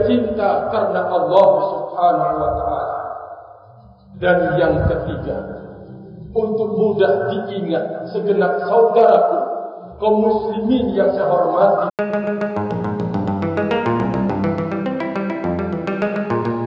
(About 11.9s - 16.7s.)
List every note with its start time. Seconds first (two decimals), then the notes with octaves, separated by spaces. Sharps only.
11.99 G#3
12.13 G#3
12.27 G#3
12.41 G#3
12.56 G#2
12.71 A#1
12.84 G#2
13.00 A#1
13.14 G2
13.27 G2
13.42 E3
13.57 G#3
13.71 A#3
13.86 A#2
14.00 C2
14.14 C2
14.29 G2
14.44 E3
14.58 E3
14.72 G3
14.86 C4
15.00 E4
15.16 G3
15.30 E4
15.44 F2
15.59 G3
15.73 E3
15.87 G3
16.02 G#3
16.16 G#3
16.30 A#2
16.45 A#2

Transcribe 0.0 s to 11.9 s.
cinta karena Allah Subhanahu wa taala. Dan yang ketiga, untuk mudah diingat segenap saudaraku kaum muslimin yang saya hormati